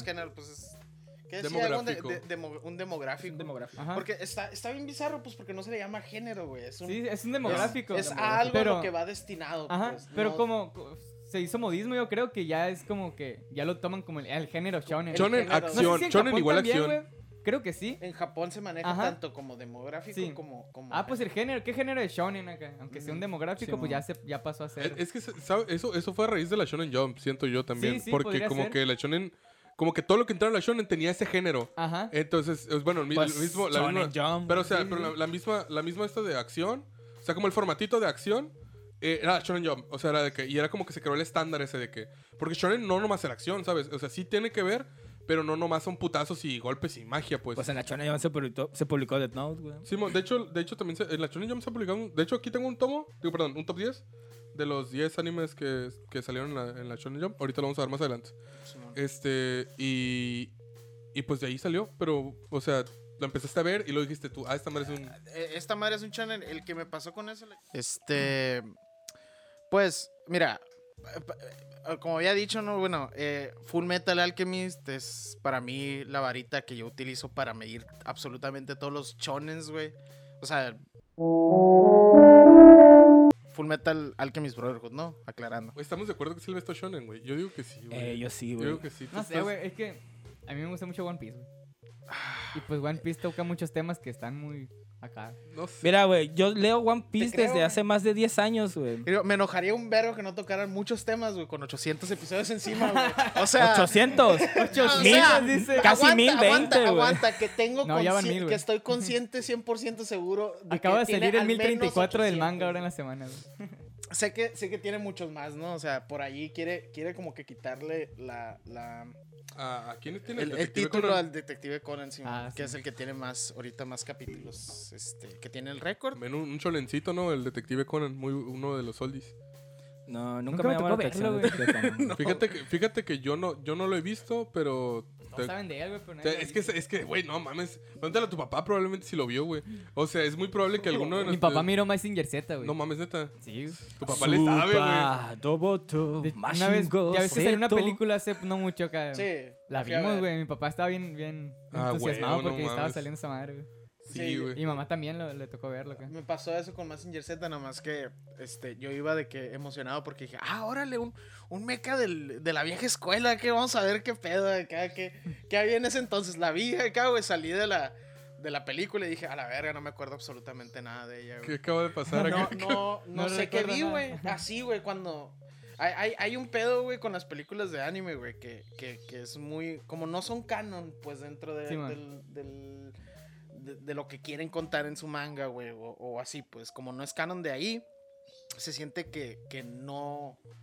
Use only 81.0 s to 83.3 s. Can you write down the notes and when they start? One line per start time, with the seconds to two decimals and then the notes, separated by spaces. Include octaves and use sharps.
81.19 E3
81.50 F#3
81.82 G#3
82.13 D4
82.45 E4
82.76 D4